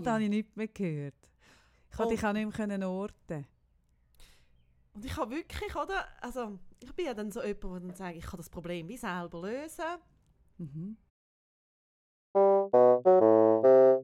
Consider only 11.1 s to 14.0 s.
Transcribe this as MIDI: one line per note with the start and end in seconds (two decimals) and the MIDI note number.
12.35 12.60 55
12.73 12.93 47
13.06 13.18 54
13.21 13.57 45
13.63 13.93 48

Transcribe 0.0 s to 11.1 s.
da habe ich nichts mehr gehört. Ich konnte Und- dich auch nicht mehr orten. Und ich habe wirklich, oder? Also, ich bin ja dann so jemand, der dann sagt, ich kann das Problem wie selber lösen. Mhm.